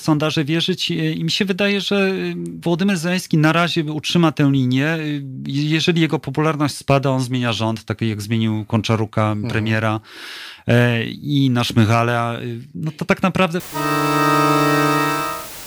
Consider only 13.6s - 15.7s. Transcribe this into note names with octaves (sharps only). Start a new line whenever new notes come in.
D3 D#3 D#4 E4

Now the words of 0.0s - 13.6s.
sondaże wierzyć e, i mi się wydaje, że e, Wołodymyr Zeleński na razie utrzyma tę linię. Jeżeli jego popularność spada, on zmienia rząd, tak jak zmienił Konczaruka, premiera e, i nasz Mychale, no to tak naprawdę